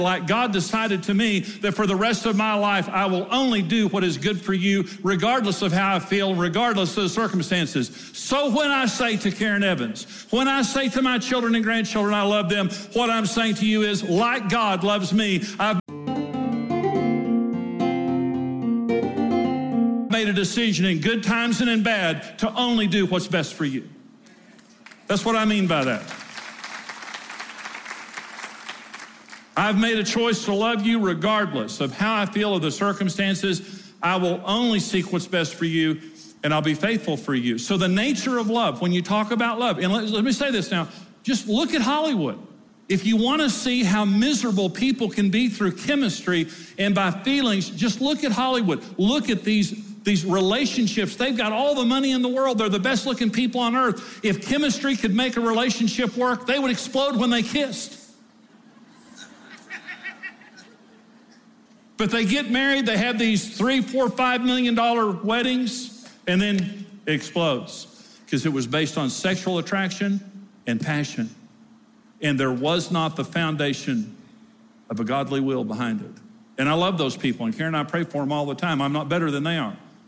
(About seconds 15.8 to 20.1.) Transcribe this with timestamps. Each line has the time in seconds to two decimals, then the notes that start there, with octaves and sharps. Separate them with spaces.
15.88 D3
16.07 C4
16.15 D3 D4
16.33 C4
16.43 A#3
16.52 D4
16.70 D3 F4
16.83 G4
16.95 A#3 C4 F4
17.25 A#3
17.53 F3
17.79 C3 C4 F4
18.08 C3
18.34 C3
18.62 A#3
18.89 C3 F4 A#4
19.03 D4 G4
19.16 A#3 D4 G4
19.31 C4 F4
19.44 D3 C4
19.72 A#3